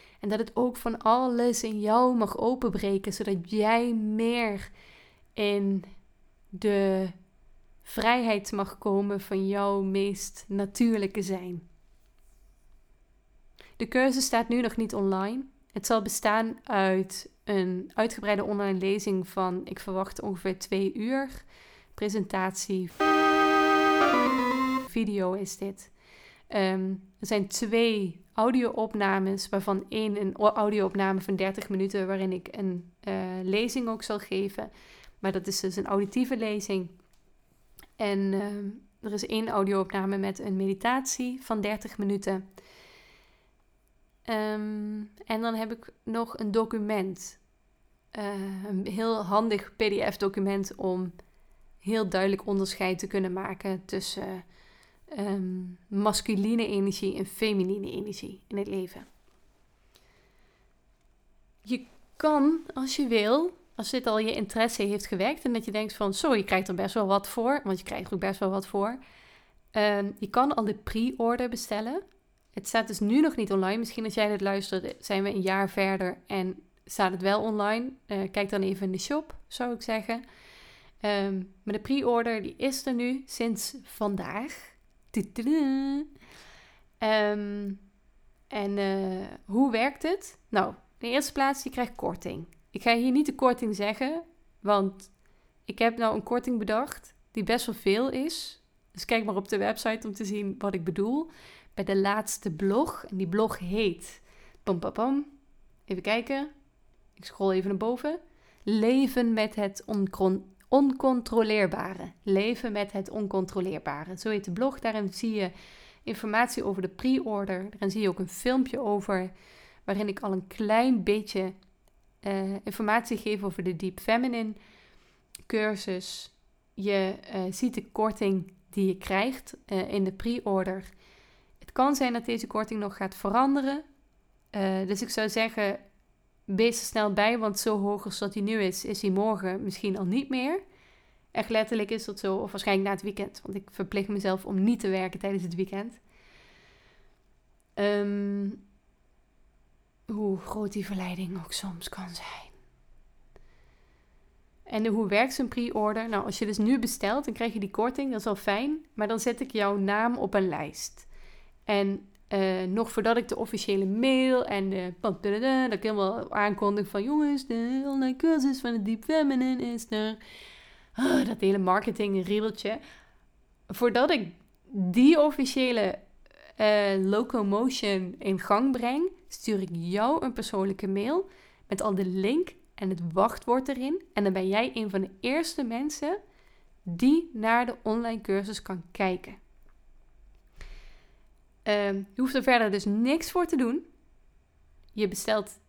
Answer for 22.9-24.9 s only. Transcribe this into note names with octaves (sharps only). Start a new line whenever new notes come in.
D#4 G4
D4 F4
D#4
B3 D4
C4
B3
C4